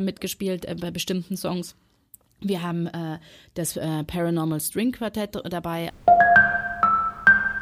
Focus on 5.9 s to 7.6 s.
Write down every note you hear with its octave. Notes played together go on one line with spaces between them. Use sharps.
F5
G#6
G6
E6
G6